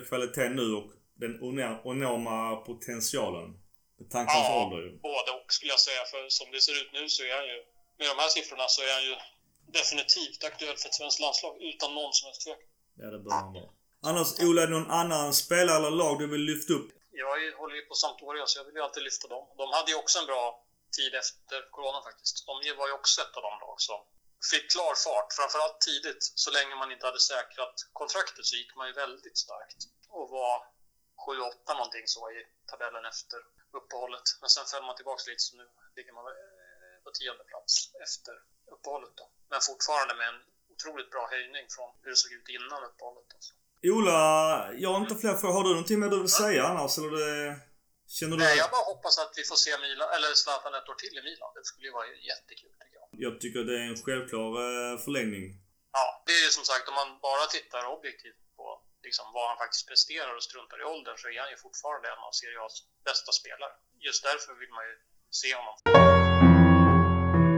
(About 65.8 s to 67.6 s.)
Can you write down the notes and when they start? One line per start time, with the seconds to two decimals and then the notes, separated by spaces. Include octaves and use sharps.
65.86 A#4
65.94 F1 C#5
66.41 F2 E3
66.87 F1
67.34 E3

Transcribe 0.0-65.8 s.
kvaliteten nu och den enorma potentialen. Med tanke på Ja, ålder ju. både och skulle jag säga. För som det ser ut nu så är han ju, med de här siffrorna så är han ju definitivt aktuell för ett svenskt landslag utan någon som helst tvekan. Ja, det bör han vara. Annars, Ola, någon annan spelare eller lag du vill lyfta upp? Jag håller ju på Sampdoria så jag vill ju alltid lyfta dem. De hade ju också en bra tid efter corona faktiskt. De var ju också ett av de lag som fick klar fart, framförallt tidigt. Så länge man inte hade säkrat kontraktet så gick man ju väldigt starkt. Och var 7-8 någonting så i tabellen efter uppehållet. Men sen föll man tillbaks lite så nu ligger man eh, på tionde plats efter uppehållet då. Men fortfarande med en otroligt bra höjning från hur det såg ut innan uppehållet. Alltså. Ola, jag har inte fler frågor. Har du någonting mer du vill säga annars? Eller det... Känner du... Nej, jag bara hoppas att vi får se Milan, eller Zlatan ett år till i Milan. Det skulle ju vara jättekul tycker jag. Jag tycker det är en självklar eh, förlängning. Ja, det är ju som sagt om man bara tittar objektivt på liksom, vad han faktiskt presterar och struntar i åldern så är han ju fortfarande en av Serie A's bästa spelare. Just därför vill man ju se honom